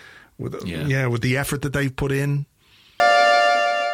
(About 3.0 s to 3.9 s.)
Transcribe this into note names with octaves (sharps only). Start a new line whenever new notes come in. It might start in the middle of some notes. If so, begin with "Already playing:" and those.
Already playing: D5 F5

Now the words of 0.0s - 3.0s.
with yeah. yeah with the effort that they've put in.